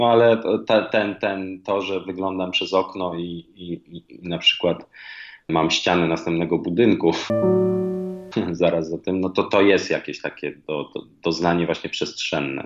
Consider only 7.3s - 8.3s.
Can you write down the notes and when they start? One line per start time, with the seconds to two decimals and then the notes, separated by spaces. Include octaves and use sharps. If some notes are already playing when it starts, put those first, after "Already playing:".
Already playing: A2 D5
7.42 F#3